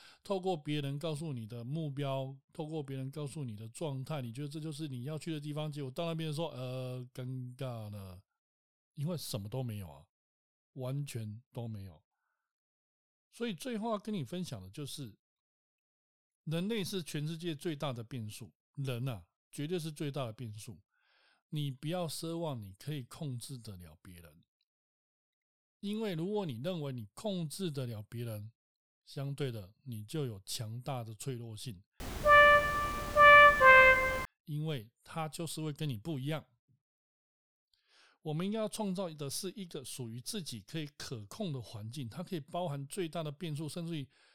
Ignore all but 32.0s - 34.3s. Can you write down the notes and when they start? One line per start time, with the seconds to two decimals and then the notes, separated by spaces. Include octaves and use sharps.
32.25 D5
33.16 D5
33.61 C5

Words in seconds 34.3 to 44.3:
因为他就是会跟你不一样。我们应该要创造的是一个属于自己可以可控的环境，它可以包含最大的变数，甚至于